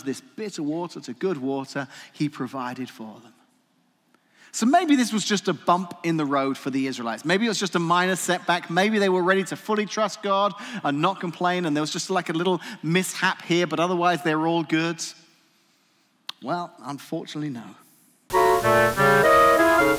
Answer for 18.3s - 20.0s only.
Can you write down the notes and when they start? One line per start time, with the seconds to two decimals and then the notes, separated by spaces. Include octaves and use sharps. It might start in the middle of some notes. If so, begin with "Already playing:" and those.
18.34 F4 F#4 A4 C#5 A#5 B5
18.63 A#2 A3
18.97 C#3 G3
19.23 E4 A#4 C#5 D#5
19.58 E4 F4 G#4
19.78 C#3 D#4 A4 F5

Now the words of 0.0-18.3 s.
this bitter water to good water he provided for them. So maybe this was just a bump in the road for the Israelites. Maybe it was just a minor setback. Maybe they were ready to fully trust God and not complain, and there was just like a little mishap here, but otherwise they're all good. Well, unfortunately, no.